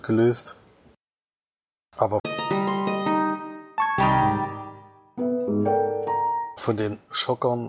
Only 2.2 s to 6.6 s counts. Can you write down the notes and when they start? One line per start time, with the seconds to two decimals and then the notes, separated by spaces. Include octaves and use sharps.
2.25 D#5
2.38 A#5
2.51 G3
2.67 C6
2.87 D#5
3.06 D#4
3.78 A5 C#6 G#6
3.98 C2 D#3 G3 G4
4.22 G#2
5.17 B3 B4 E5
5.47 G#2
5.65 A4 A#4 D5 F#5 G5
6.07 A#5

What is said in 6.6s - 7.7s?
von den Schockern